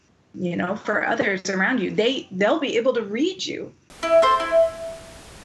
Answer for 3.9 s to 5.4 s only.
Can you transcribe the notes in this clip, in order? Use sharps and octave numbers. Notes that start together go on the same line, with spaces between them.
E4
A4 C5
E4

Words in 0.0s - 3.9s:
you know for others around you. They they'll be able to read you